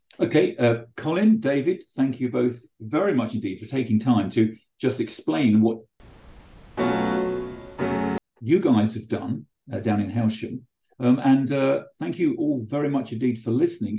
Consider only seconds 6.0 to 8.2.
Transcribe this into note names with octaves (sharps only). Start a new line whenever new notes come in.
B2 F#3 A3 C#4 F4
F#2 C#3 F#3 A3 C#4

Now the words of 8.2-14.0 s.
you guys have done uh, down in Hailsham um, and uh, thank you all very much indeed for listening.